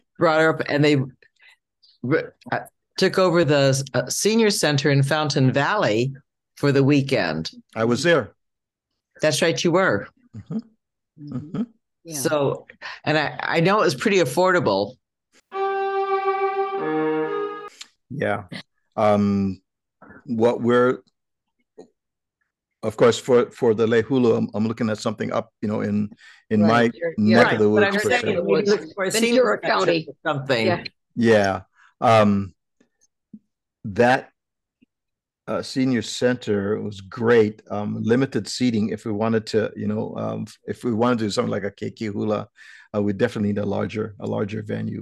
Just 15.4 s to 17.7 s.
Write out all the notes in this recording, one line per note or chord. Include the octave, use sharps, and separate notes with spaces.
G4
D#3
G#4